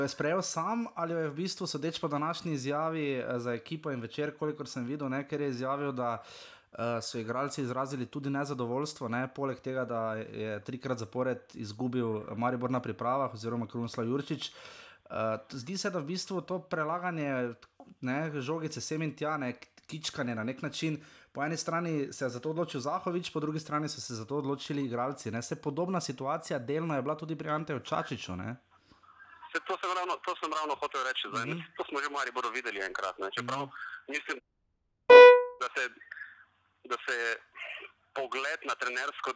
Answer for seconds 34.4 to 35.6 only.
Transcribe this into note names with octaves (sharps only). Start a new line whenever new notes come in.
B4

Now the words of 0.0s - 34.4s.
je sprejel sam ali jo je v bistvu, sodeč po današnji izjavi za ekipo in večer, kolikor sem videl, ne, ker je izjavil, da uh, so igralci izrazili tudi nezadovoljstvo, ne, poleg tega, da je trikrat zapored izgubil Maribor na pripravah oziroma Krunoslav Jurčič. Uh, zdi se, da v bistvu to prelaganje ne, žogice sem in tja, ne, kičkanje na nek način. Po eni strani se je za to odločil Zahovič, po drugi strani so se za to odločili igralci. Ne. Se podobna situacija delno je bila tudi pri Anteju Čačiču. Ne. Se, to, sem ravno, to sem ravno hotel reči. Mm -hmm. To smo že v Mariboru videli enkrat. Ne. Čeprav mm -hmm. mislim,